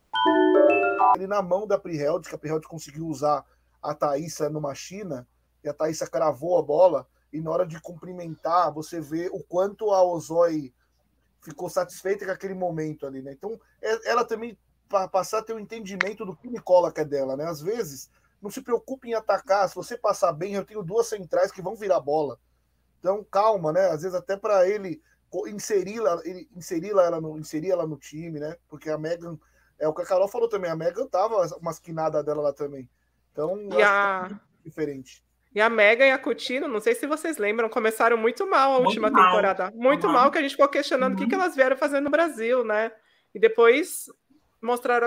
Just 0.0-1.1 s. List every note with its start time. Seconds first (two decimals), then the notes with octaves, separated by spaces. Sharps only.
0.13 A5 B5 F#6 G7
0.25 D#4 F#4 E5 A5 A6
0.54 E4 G4 G#4 C#5 D5 E6
0.66 G4 F5 E7
0.83 F6
0.98 F#5 G5 A5 B5 D6 E6